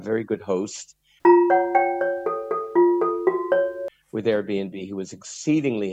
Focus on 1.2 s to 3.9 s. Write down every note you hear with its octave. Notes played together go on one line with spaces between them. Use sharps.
F4 A#5
C#5 F#5
C#5 G5
C#5
A4
A4
F4
A4
F#4
C#5